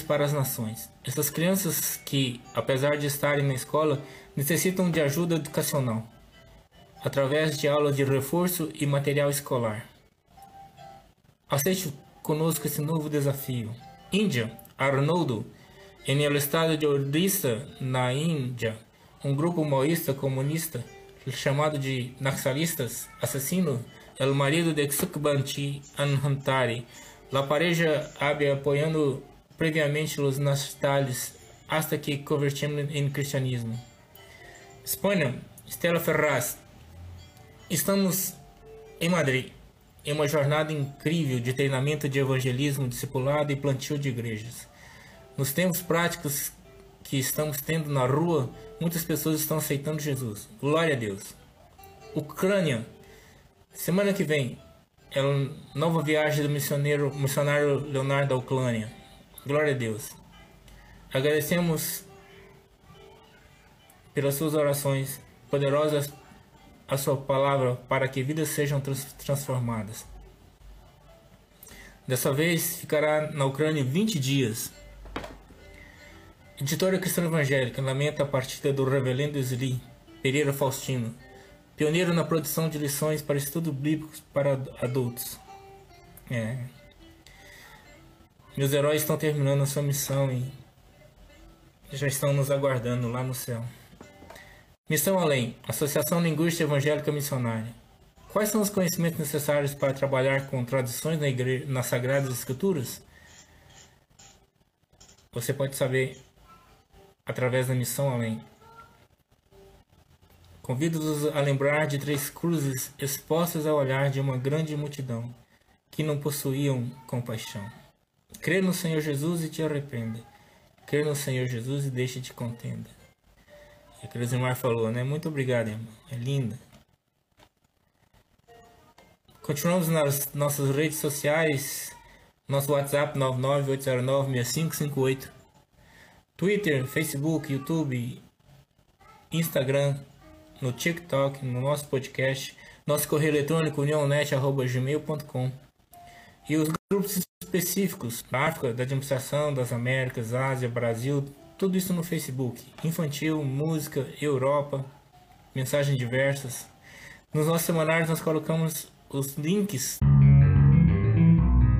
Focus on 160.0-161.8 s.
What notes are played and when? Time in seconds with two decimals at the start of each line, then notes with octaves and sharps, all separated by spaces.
160.01 C#2
160.21 C#3
160.41 F#2
160.55 C#2
160.72 E3
160.87 G2
161.03 A2
161.16 E3
161.38 B1
161.60 G#2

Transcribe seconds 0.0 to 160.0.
para as nações. Essas crianças que, apesar de estarem na escola, necessitam de ajuda educacional, através de aulas de reforço e material escolar. Aceite conosco esse novo desafio. Índia, Arnoldo, em el estado de Odisha, na Índia, um grupo maoísta comunista chamado de Naxalistas assassino el marido de Sukbanti Anhantari. La pareja había apoiando previamente os nacionais hasta que convertimos em cristianismo. Espanha, Estela Ferraz. Estamos em Madrid, em uma jornada incrível de treinamento de evangelismo, discipulado e plantio de igrejas. Nos tempos práticos que estamos tendo na rua, muitas pessoas estão aceitando Jesus. Glória a Deus. Ucrânia. Semana que vem, é a nova viagem do missionário, missionário Leonardo da Ucrânia. Glória a Deus. Agradecemos pelas suas orações poderosas a sua palavra para que vidas sejam trans transformadas. Dessa vez ficará na Ucrânia 20 dias. Editora Cristã Evangélica lamenta a partida do reverendo Sli Pereira Faustino, pioneiro na produção de lições para estudos bíblicos para adultos. É. Meus heróis estão terminando a sua missão e já estão nos aguardando lá no céu. Missão Além Associação Linguística Evangélica Missionária. Quais são os conhecimentos necessários para trabalhar com tradições na igreja, nas Sagradas Escrituras? Você pode saber através da Missão Além. Convido-os a lembrar de três cruzes expostas ao olhar de uma grande multidão que não possuíam compaixão. Crê no Senhor Jesus e te arrependa. Crê no Senhor Jesus e deixe de contenda. E a Cruzimar falou, né? Muito obrigado, irmão. É linda. Continuamos nas nossas redes sociais. Nosso WhatsApp 998096558. Twitter, Facebook, YouTube, Instagram, no TikTok, no nosso podcast, nosso correio eletrônico unionet.gmail.com e os grupos específicos, África, da Administração das Américas, Ásia, Brasil, tudo isso no Facebook. Infantil, música, Europa, mensagens diversas. Nos nossos semanários nós colocamos os links